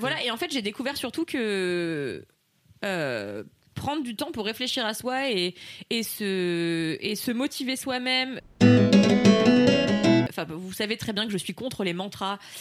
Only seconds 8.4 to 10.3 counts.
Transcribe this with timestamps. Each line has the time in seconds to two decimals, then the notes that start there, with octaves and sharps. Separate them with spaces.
8.61 A2 B3
8.77 G#3
8.93 G#3 C#4
9.03 A3
9.08 G#3 B3
9.24 E3 A3
9.40 C#3
9.45 B3
9.56 C#3
9.67 E2 C#4
9.87 G#3 C#4
10.03 B2 E4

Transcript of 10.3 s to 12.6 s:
Enfin, vous savez très bien que je suis contre les mantras.